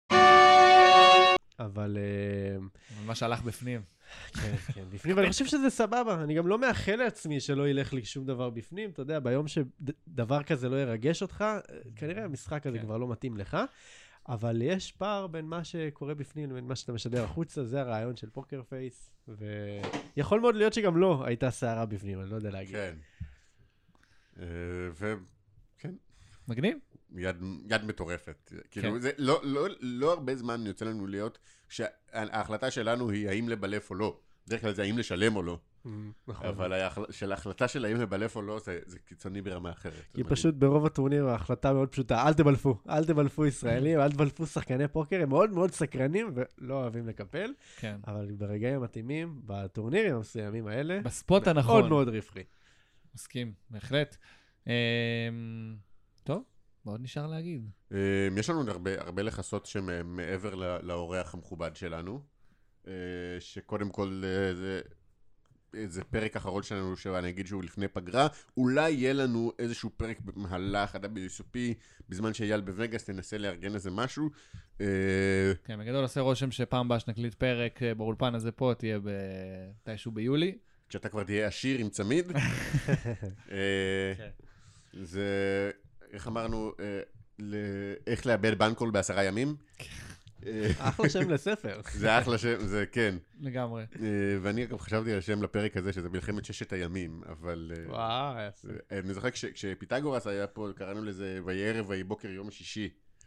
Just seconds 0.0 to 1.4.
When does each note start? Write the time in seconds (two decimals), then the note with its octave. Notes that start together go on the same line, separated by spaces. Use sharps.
0.11 F#4 D5
0.83 C#5